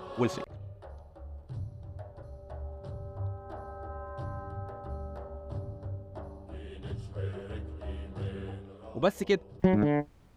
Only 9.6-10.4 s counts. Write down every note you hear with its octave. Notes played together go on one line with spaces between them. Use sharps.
F#3
G#2
D3